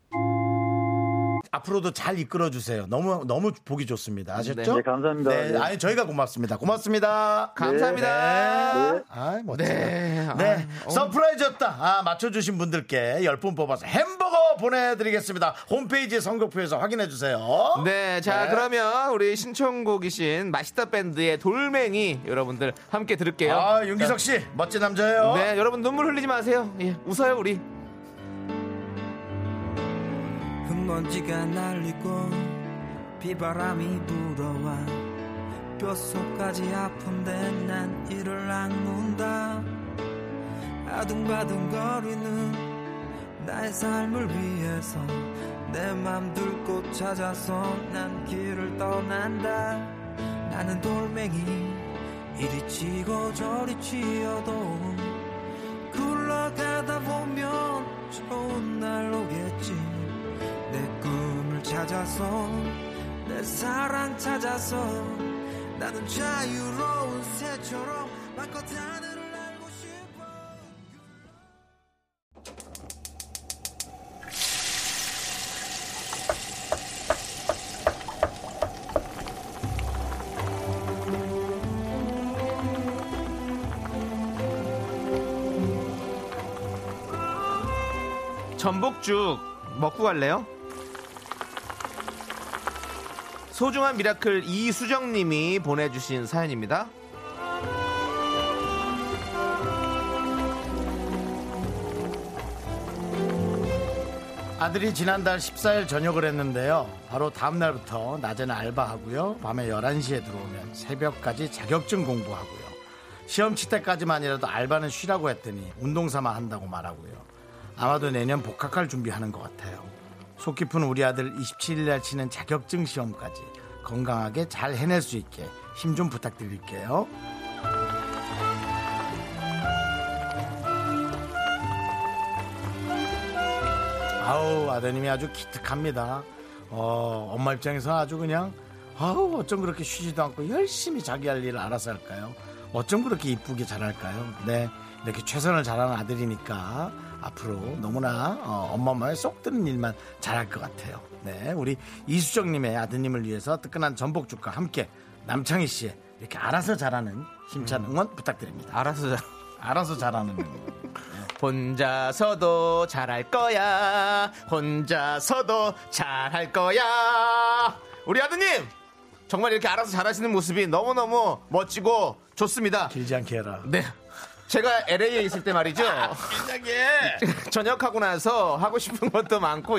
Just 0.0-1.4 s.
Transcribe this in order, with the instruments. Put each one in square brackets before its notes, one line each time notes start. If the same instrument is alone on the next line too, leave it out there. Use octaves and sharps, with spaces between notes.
[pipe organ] A2 C#4 F4 F5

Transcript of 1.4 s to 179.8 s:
앞으로도 잘 이끌어 주세요. 너무 너무 보기 좋습니다. 아셨죠? 네, 감사합니다. 네, 네. 아니 저희가 고맙습니다. 고맙습니다. 감사합니다. 네. 아, 멋지다. 네. 네. 아, surprise였다. 아, 맞춰 주신 분들께 10분 뽑아서 햄버거 보내 드리겠습니다. 홈페이지 선곡표에서 확인해 주세요. 네, 자, 네. 그러면 우리 신청곡이신 맛있다 밴드의 돌멩이 여러분들 함께 들을게요. 아, 윤기석 씨, 멋진 남자예요. 네, 여러분 눈물 흘리지 마세요. 예, 웃어요, 우리. 먼지가 날리고 비바람이 불어와 뼛속까지 아픈데 난 이를 악문다. 아둥바둥 거리는 나의 삶을 위해서 내맘 들고 찾아서 난 길을 떠난다. 나는 돌멩이 이리 치고 저리 치어도 굴러가다 보면 좋은 날 오겠지 내 꿈을 찾아서 내 사랑 찾아서 나는 자유로운 새처럼 마음껏 하늘을 날고 싶어 전복죽 먹고 갈래요? 소중한 미라클 이수정님이 보내주신 사연입니다. 아들이 지난달 14일 전역을 했는데요. 바로 다음날부터 낮에는 알바하고요. 밤에 11시에 들어오면 새벽까지 자격증 공부하고요. 시험 칠 때까지만이라도 알바는 쉬라고 했더니 운동 삼아 한다고 말하고요. 아마도 내년 복학할 준비하는 것 같아요. 속 깊은 우리 아들 27일 날 치는 자격증 시험까지 건강하게 잘 해낼 수 있게 힘좀 부탁드릴게요. 아우 아드님이 아주 기특합니다. 어, 엄마 입장에서 아주 그냥 아우 어쩜 그렇게 쉬지도 않고 열심히 자기 할 일을 알아서 할까요? 어쩜 그렇게 이쁘게 잘할까요? 네 이렇게 최선을 다하는 아들이니까 앞으로 너무나 어, 엄마 마음에 쏙 드는 일만 잘할 것 같아요. 네 우리 이수정님의 아드님을 위해서 뜨끈한 전복죽과 함께 남창희 씨의 이렇게 알아서 잘하는 힘찬 응원 부탁드립니다. 알아서 자- 알아서 잘하는 혼자서도 잘할 거야. 혼자서도 잘할 거야. 우리 아드님 정말 이렇게 알아서 잘하시는 모습이 너무너무 멋지고 좋습니다. 길지 않게 해라. 네. 제가 LA에 있을 때 말이죠. 긴장해. 전역하고 나서 하고 싶은 것도 많고